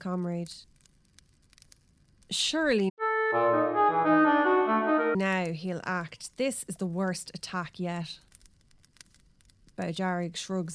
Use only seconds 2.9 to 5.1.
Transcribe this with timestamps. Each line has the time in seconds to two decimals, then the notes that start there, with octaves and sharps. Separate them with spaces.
3.00 A4
3.32 A#2
3.53 D#4
3.72 G#4
3.90 E3
4.05 D#4
4.25 D4
4.45 F#4
4.67 A3
4.87 D#4
4.99 A#4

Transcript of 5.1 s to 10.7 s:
now he'll act. This is the worst attack yet. Bodb Dearg shrugs